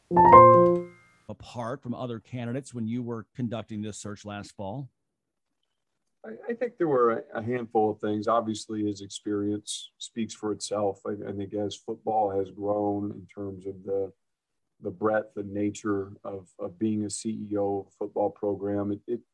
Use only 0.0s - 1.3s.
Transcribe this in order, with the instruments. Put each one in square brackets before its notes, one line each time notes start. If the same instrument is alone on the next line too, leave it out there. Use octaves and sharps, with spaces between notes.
[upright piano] F3
A5
A#5
A#2 C5 C6
F3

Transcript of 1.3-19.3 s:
apart from other candidates when you were conducting this search last fall? I, I think there were a handful of things. Obviously, his experience speaks for itself. I, I think as football has grown in terms of the the breadth and nature of, of being a CEO of a football program. It, it